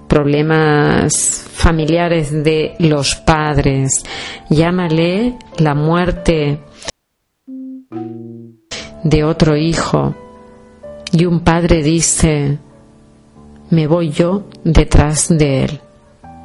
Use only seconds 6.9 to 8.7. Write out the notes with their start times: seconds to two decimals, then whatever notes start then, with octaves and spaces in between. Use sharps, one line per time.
7.48 C4
7.92 A#2 E4 F4 F#5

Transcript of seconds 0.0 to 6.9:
problemas familiares de los padres, llámale la muerte